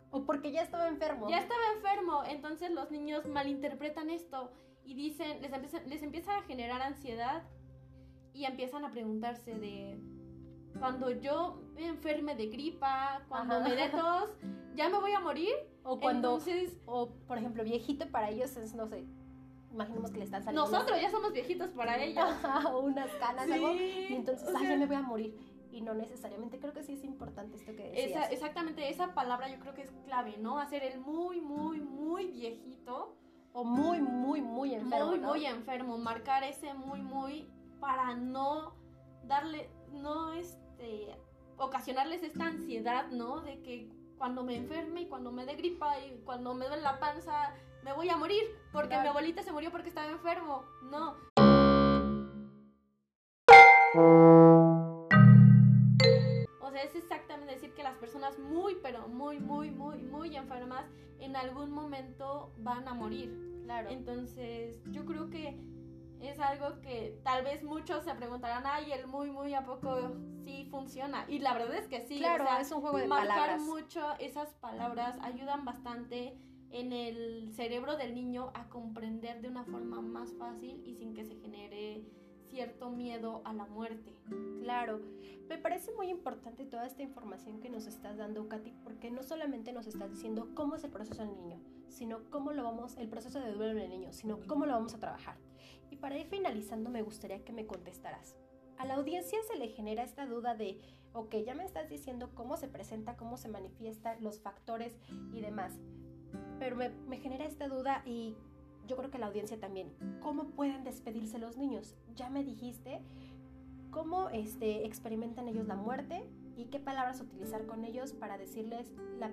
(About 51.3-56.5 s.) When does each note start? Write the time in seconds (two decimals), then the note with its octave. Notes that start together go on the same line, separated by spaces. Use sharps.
51.37 C#2
53.48 A#4 G5 C7
53.96 E3
55.11 B2 D#3 G3
56.00 A#4 C5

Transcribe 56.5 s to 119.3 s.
o sea, es exactamente decir que las personas muy, pero muy, muy, muy, muy enfermas en algún momento van a morir. Claro. Entonces, yo creo que es algo que tal vez muchos se preguntarán, ay, el muy, muy a poco sí funciona. Y la verdad es que sí. Claro, es un juego de marcar palabras. mucho esas palabras ayudan bastante en el cerebro del niño a comprender de una forma más fácil y sin que se genere cierto miedo a la muerte. Claro, me parece muy importante toda esta información que nos estás dando, Katy, porque no solamente nos estás diciendo cómo es el proceso del niño, sino cómo lo vamos, el proceso de duelo del niño, sino cómo lo vamos a trabajar. Y para ir finalizando, me gustaría que me contestaras. A la audiencia se le genera esta duda de, ok, ya me estás diciendo cómo se presenta, cómo se manifiesta, los factores y demás. Pero me, me genera esta duda y yo creo que la audiencia también, ¿cómo pueden despedirse los niños? Ya me dijiste cómo este, experimentan ellos la muerte y qué palabras utilizar con ellos para decirles la